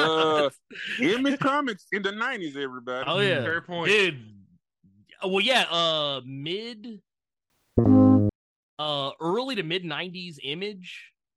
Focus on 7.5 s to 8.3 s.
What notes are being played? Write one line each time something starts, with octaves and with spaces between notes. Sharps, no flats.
A#2
G#2 C4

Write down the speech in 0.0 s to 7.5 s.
Uh, Image Comics in the nineties, everybody. Oh yeah, fair point, dude. Well, yeah. Uh, mid,